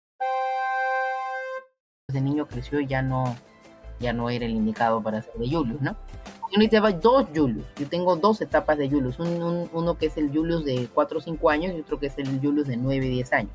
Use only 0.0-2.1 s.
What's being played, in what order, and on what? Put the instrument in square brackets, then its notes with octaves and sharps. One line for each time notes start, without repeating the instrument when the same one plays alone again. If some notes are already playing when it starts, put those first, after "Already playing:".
[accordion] C5 [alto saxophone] G5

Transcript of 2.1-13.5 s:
ese niño creció y ya no, ya no era el indicado para ser de Julius, ¿no? Yo necesitaba dos Julius. Yo tengo dos etapas de Julius. uno que es el Julius de 4 o 5 años y otro que es el Julius de 9 y 10 años.